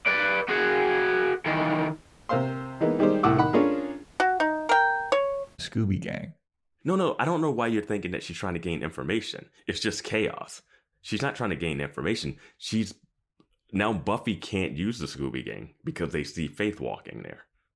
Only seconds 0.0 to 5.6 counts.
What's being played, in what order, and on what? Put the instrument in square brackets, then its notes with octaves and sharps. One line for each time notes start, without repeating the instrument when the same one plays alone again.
[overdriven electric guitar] B4 D5
F#4 G#4
D#3 E3
[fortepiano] C3 A#4 C5 F5 C6
E3 G#3 A#3 B3 D#4
D#3 G3 G#3 D#4 G4 C5
C2 A2 E4 F#5 D6 E6
D#3 D#4 F#5 B5
C#4 D4 F4 G#4 A#4
[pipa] F#4
D#4
A#4 G5
C#5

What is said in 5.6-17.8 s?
Scooby Gang? no, no, I don't know why you're thinking that she's trying to gain information. It's just chaos. She's not trying to gain information. She's now Buffy can't use the Scooby Gang because they see Faith walking there.